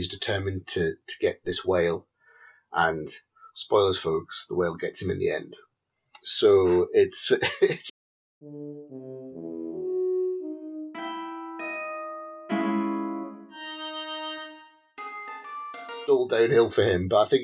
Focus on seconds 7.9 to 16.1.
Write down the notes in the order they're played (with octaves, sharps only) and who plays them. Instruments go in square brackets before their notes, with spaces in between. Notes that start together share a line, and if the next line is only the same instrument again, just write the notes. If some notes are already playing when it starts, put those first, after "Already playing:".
[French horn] D3
C3
E2
F#4
D#4
[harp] E4 G5
D#5
G#3 C#4 E4 F4
[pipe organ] D#4 A#5 G6
[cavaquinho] G#4
A5
D5
F5
A#4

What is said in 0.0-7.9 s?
he's determined to, to get this whale. And spoilers, folks, the whale gets him in the end. So it's it's